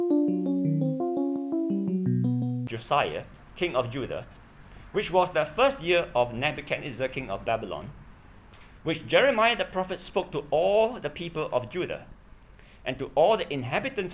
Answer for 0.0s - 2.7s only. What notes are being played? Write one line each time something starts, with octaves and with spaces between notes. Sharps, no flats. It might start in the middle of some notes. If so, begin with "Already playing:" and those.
Already playing: F4
D4
F#3
C#4
D#3
C4
F4
C#4
C#4
E4
G3
F#3
B2
B3
B3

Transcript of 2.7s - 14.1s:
Josiah, king of Judah, which was the first year of Nebuchadnezzar, king of Babylon, which Jeremiah the prophet spoke to all the people of Judah and to all the inhabitants